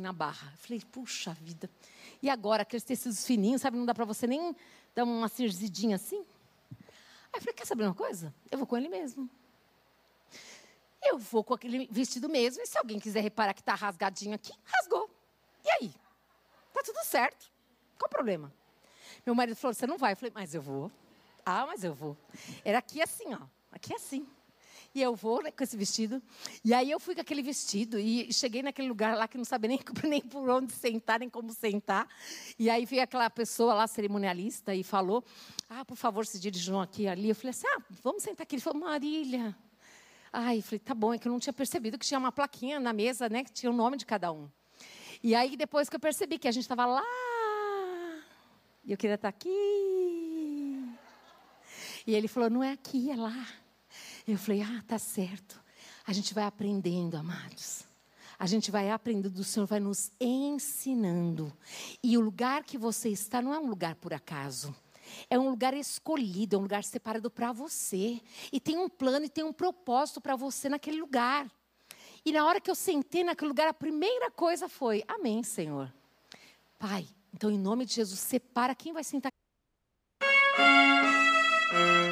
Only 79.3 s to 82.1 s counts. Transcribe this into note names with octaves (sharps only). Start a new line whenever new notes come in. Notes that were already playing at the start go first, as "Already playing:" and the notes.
C#5
C#4 F5
E5
F3 E5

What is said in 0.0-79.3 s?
na barra. Eu falei, puxa vida. E agora, aqueles tecidos fininhos, sabe, não dá para você nem dar uma cirzidinha assim? Aí eu falei, quer saber uma coisa? Eu vou com ele mesmo. Eu vou com aquele vestido mesmo, e se alguém quiser reparar que está rasgadinho aqui, rasgou. E aí? Tá tudo certo. Qual o problema? Meu marido falou: Você não vai? Eu falei: Mas eu vou. Ah, mas eu vou. Era aqui assim, ó. Aqui assim. E eu vou né, com esse vestido. E aí eu fui com aquele vestido e cheguei naquele lugar lá que não sabia nem, nem por onde sentar, nem como sentar. E aí veio aquela pessoa lá, cerimonialista, e falou: Ah, por favor, se dirigiram aqui ali. Eu falei assim: Ah, vamos sentar aqui. Ele falou: Marília, Ai, falei, tá bom, é que eu não tinha percebido que tinha uma plaquinha na mesa, né, que tinha o nome de cada um. E aí depois que eu percebi que a gente estava lá, e eu queria estar tá aqui. E ele falou, não é aqui, é lá. Eu falei, ah, tá certo. A gente vai aprendendo, amados. A gente vai aprendendo, o Senhor vai nos ensinando. E o lugar que você está não é um lugar por acaso. É um lugar escolhido, é um lugar separado para você. E tem um plano e tem um propósito para você naquele lugar. E na hora que eu sentei naquele lugar, a primeira coisa foi: Amém, Senhor. Pai, então em nome de Jesus, separa quem vai sentar